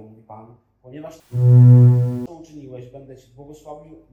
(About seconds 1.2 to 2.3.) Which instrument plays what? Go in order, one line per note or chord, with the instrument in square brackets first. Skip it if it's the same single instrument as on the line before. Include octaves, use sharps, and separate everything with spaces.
[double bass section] B2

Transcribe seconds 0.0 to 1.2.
mówi Pan, ponieważ